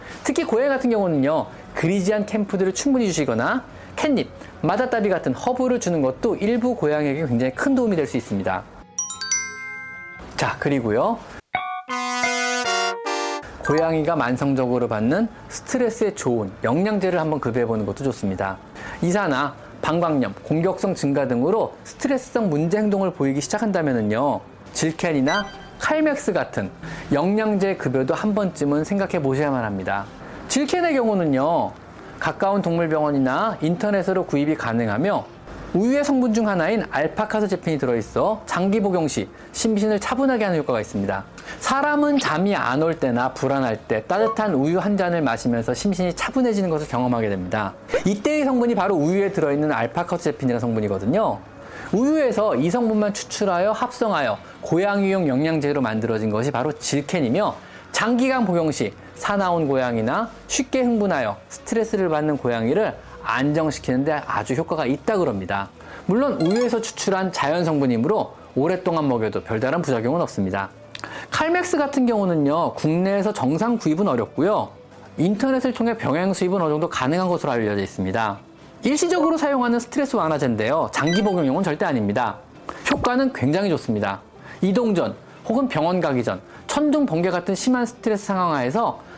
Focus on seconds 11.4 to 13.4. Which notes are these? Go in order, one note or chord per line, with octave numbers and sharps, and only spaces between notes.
F#5 C#6 D6
B3 C6
B4 F5
G3 F#4 A#4 F5
D4 F4 G4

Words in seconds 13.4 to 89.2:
고양이가 만성적으로 받는 스트레스에 좋은 영양제를 한번 급여해 보는 것도 좋습니다. 이사나 방광염, 공격성 증가 등으로 스트레스성 문제 행동을 보이기 시작한다면요 질캔이나 칼맥스 같은 영양제 급여도 한 번쯤은 생각해 보셔야만 합니다. 질캔의 경우는요, 가까운 동물병원이나 인터넷으로 구입이 가능하며 우유의 성분 중 하나인 알파카스제핀이 들어있어 장기 복용 시 심신을 차분하게 하는 효과가 있습니다. 사람은 잠이 안 올 때나 불안할 때 따뜻한 우유 한 잔을 마시면서 심신이 차분해지는 것을 경험하게 됩니다. 이때의 성분이 바로 우유에 들어있는 알파카스제핀이라는 성분이거든요. 우유에서 이 성분만 추출하여 합성하여 고양이용 영양제로 만들어진 것이 바로 질캔이며 장기간 복용 시 사나운 고양이나 쉽게 흥분하여 스트레스를 받는 고양이를 안정시키는데 아주 효과가 있다 그럽니다. 물론 우유에서 추출한 자연 성분이므로 오랫동안 먹여도 별다른 부작용은 없습니다. 칼맥스 같은 경우는요, 국내에서 정상 구입은 어렵고요. 인터넷을 통해 병행 수입은 어느 정도 가능한 것으로 알려져 있습니다. 일시적으로 사용하는 스트레스 완화제인데요. 장기 복용용은 절대 아닙니다. 효과는 굉장히 좋습니다. 이동 전 혹은 병원 가기 전, 천둥 번개 같은 심한 스트레스 상황 하에서